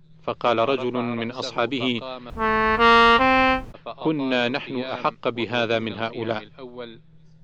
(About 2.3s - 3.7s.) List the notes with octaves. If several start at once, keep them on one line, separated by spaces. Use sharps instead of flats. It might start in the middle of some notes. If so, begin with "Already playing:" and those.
A3
A#3
C4